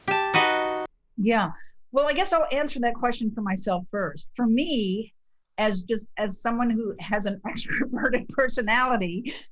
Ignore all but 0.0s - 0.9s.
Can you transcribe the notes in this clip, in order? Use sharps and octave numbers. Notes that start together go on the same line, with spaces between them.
G4 A5
D#4 F#4 B4 D#5